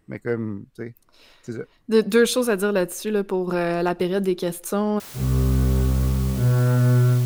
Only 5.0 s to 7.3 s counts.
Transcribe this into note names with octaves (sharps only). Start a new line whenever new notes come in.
C2
B2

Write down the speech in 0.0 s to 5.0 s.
Mais comme, tu sais, c'est ça. De- deux choses à dire là-dessus là, pour euh, la période des questions.